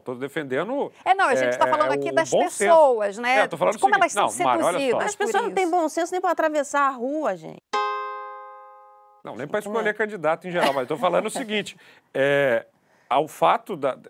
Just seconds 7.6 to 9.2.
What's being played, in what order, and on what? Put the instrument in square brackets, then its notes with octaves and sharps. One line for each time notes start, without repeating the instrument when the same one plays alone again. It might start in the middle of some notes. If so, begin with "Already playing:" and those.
[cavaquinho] G#4 C5